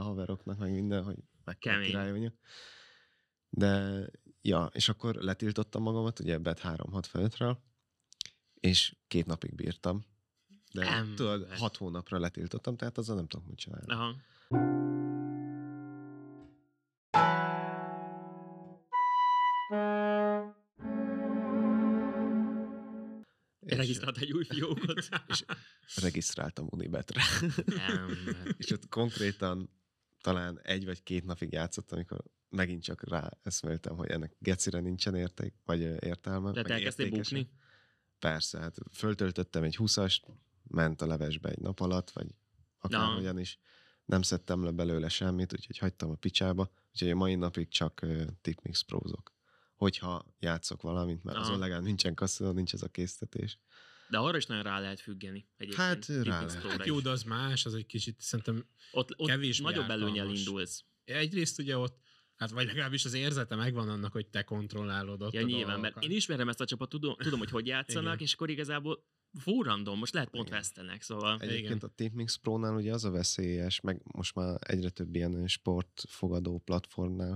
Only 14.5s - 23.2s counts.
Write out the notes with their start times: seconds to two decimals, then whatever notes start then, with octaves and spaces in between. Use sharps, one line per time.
14.51 C3 D4 F4 F#5
17.14 E3 F#3 B4 G#5 A5 E6
18.93 B5
19.72 G#3
20.79 G3 A3 C#4